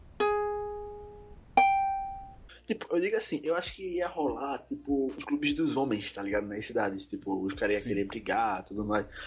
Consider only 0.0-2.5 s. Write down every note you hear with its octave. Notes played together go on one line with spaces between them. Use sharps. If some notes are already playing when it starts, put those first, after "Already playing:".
G#4
G5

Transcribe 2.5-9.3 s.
Tipo, eu digo assim, eu acho que ia rolar, tipo, os clubes dos homens, tá ligado? Nas cidades. Tipo, os caras iam querer brigar tudo mais.